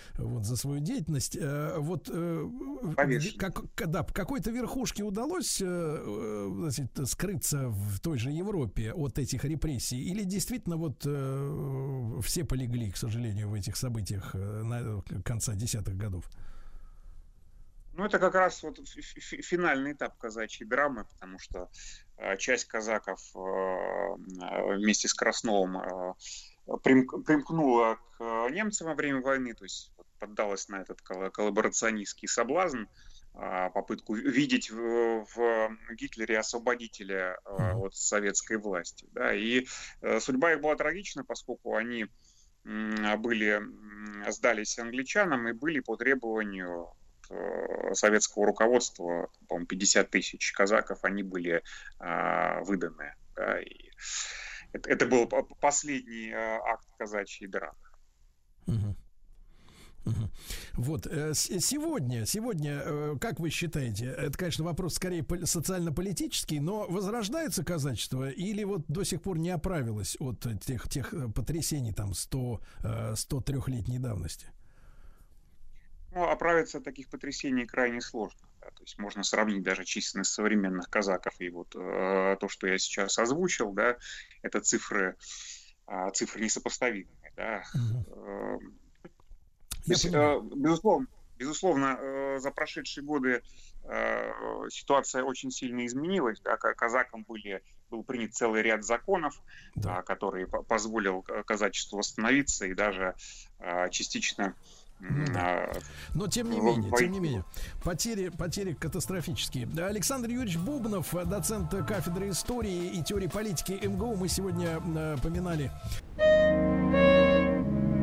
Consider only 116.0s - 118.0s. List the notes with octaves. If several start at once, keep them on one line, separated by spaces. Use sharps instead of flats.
D#2 D#3 F#3 C4 D#5
C#5
D#2 C#3 E3 G#3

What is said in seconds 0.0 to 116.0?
вот, за свою деятельность. Э, Вот, Повешен. как, да, какой-то верхушке удалось значит, скрыться в той же Европе от этих репрессий? Или действительно вот все полегли, к сожалению, в этих событиях э, на конца десятых годов? Ну, это как раз вот фи- фи- финальный этап казачьей драмы, потому что э, часть казаков э, э, вместе с Красновым э, прим- примкнула к э, немцам во время войны, то есть поддалась на этот колла- коллаборационистский соблазн, э, попытку видеть в, в Гитлере освободителя э, от советской власти. Да, и э, судьба их была трагична, поскольку они были, м, сдались англичанам и были по требованию э, советского руководства, по-моему, 50 тысяч казаков, они были а, выданы. да, и это, это был по- последний а, акт казачьей драмы. Мгм. Вот э, сегодня, сегодня, э, как вы считаете, это, конечно, вопрос скорее пол- социально-политический, но возрождается казачество или вот до сих пор не оправилось от тех, тех э, потрясений там 100, э, 103-летней давности? Ну, оправиться от таких потрясений крайне сложно. да, То есть можно сравнить даже численность современных казаков и вот э, то, что я сейчас озвучил, да, это цифры, а, цифры несопоставимые. Да. Э, То есть, э, безусловно, безусловно, э, за прошедшие годы э, ситуация очень сильно изменилась. Да, ка- казакам были, был принят целый ряд законов, Да. а, который по- позволил казачеству восстановиться и даже частично Но тем не менее, тем не менее, потери, потери катастрофические. Александр Юрьевич Бубнов, доцент кафедры истории и теории политики МГУ. Мы сегодня э, поминали